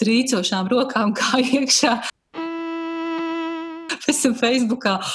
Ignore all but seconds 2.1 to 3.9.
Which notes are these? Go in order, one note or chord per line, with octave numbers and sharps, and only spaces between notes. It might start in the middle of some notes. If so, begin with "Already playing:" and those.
E4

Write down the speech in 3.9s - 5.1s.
pēc tam Facebookā.